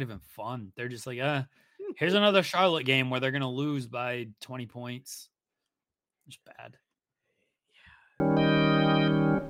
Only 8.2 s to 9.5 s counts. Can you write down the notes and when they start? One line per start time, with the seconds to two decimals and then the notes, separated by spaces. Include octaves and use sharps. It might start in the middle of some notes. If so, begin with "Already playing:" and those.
Already playing: D#3 G3 C#4
8.37 D#5 G5